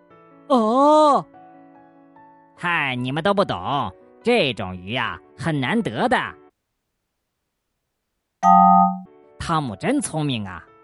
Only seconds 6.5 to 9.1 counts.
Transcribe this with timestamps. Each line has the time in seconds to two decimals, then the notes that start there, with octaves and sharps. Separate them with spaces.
8.43 F#3 F5 G5 A5 D#6